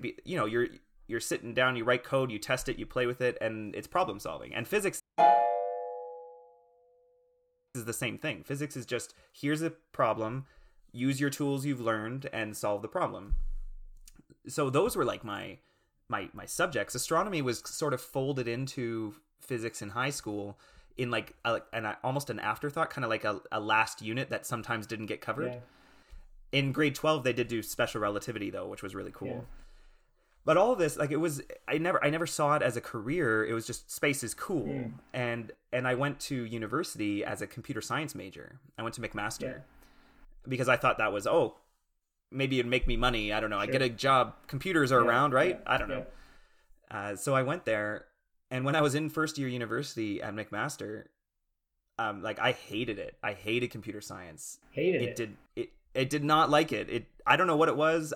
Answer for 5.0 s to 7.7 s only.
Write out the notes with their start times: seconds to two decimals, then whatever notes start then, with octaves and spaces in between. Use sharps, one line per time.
5.18 B4 D5 F5 G#5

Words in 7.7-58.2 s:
is the same thing. Physics is just here's a problem, use your tools you've learned, and solve the problem. So those were like my my my subjects. Astronomy was sort of folded into physics in high school in like a, an almost an afterthought, kind of like a, a last unit that sometimes didn't get covered. Yeah. In grade twelve, they did do special relativity though, which was really cool. Yeah. But all of this, like it was, I never, I never saw it as a career. It was just space is cool, and and I went to university as a computer science major. I went to McMaster Yeah. because I thought that was oh maybe it'd make me money. I don't know. I get a job. Computers are Yeah, around, right? I don't know. Uh, so I went there, and when I was in first year university at McMaster, um, like I hated it. I hated computer science. Hated It it. did it. It did not like it. It. I don't know what it was.